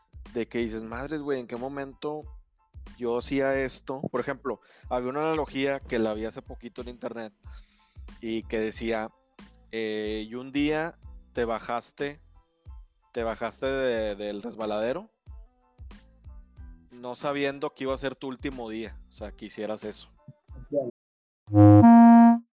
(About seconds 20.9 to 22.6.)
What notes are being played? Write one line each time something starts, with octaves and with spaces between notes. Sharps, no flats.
G#2
A#3